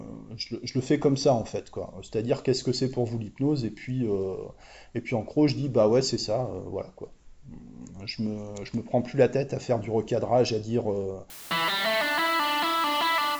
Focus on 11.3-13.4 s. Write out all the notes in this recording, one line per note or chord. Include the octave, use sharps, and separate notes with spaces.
E3
G3
A3
D4
E4
D4
E4
D4
E4
D4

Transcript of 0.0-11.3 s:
je, le fais comme ça en fait quoi. C'est-à-dire qu'est-ce que c'est pour vous l'hypnose et puis et puis en gros je dis bah ouais c'est ça voilà quoi. Je me je me prends plus la tête à faire du recadrage à dire